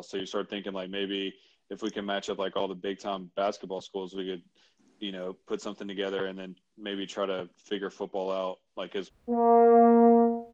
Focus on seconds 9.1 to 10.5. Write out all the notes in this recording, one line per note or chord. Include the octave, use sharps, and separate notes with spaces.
A#3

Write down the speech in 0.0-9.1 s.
So you start thinking like maybe if we can match up like all the big time basketball schools, we could, you know, put something together and then maybe try to figure football out like as